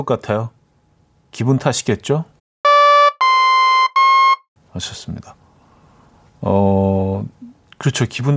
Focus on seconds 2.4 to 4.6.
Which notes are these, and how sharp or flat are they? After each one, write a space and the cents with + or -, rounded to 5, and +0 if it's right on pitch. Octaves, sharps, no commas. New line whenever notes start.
D5 -20
C6 -5
C6 +45